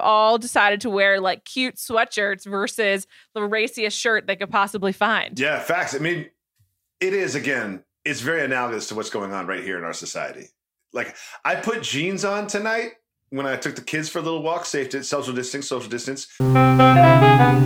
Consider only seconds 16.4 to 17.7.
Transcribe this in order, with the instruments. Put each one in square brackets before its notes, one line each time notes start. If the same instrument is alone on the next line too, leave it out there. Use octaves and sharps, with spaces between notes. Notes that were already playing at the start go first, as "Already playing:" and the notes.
Already playing: [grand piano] C3
[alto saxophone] C4
C4
[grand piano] C3 [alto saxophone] F4
[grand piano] D3 [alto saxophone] E4
[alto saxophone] G#4
[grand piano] D3 [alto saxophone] B3
[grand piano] C3